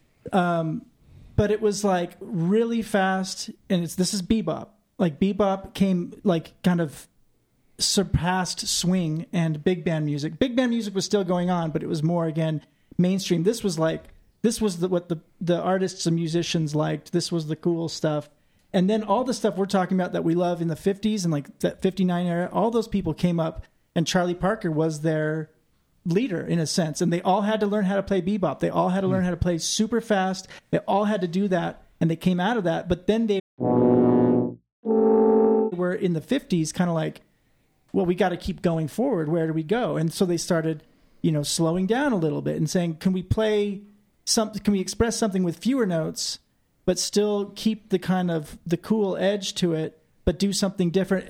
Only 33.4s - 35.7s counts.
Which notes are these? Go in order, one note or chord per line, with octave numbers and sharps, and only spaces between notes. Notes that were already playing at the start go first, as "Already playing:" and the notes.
A#1 F2 G#2 B2
A3 A#3 C4 C#4 G4 A4